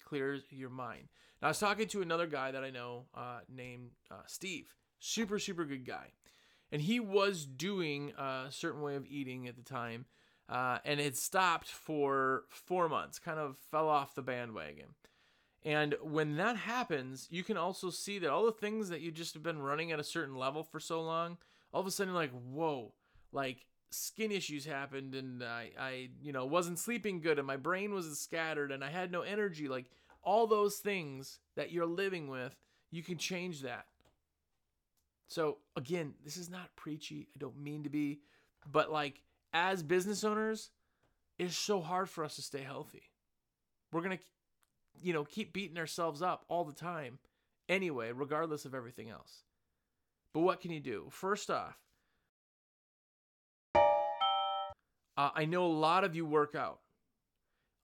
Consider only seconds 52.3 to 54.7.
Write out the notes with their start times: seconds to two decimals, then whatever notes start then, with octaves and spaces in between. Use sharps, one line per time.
53.75 D5 E5 G#5 A#5
54.21 G5 E6 G7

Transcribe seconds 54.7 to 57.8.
uh, I know a lot of you work out.